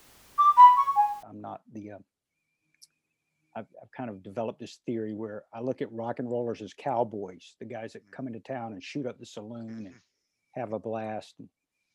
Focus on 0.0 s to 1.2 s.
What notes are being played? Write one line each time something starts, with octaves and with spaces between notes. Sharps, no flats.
D6
B5
C#6
G#5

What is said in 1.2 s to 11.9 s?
I'm not the, uh, I've, I've kind of developed this theory where I look at rock and rollers as cowboys, the guys that come into town and shoot up the saloon and have a blast. And,